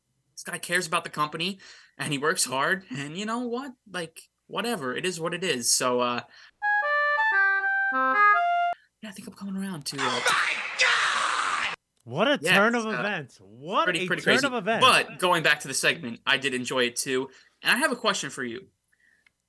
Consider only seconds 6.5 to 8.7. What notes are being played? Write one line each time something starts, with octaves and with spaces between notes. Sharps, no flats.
G#5
D5
A5
G4
G5
C4
G#4
F5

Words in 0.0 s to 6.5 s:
this guy cares about the company and he works hard. And you know what? Like, whatever. It is what it is. So, uh,